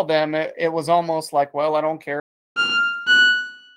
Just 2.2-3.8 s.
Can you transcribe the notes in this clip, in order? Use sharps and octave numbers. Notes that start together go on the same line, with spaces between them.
F6
F#6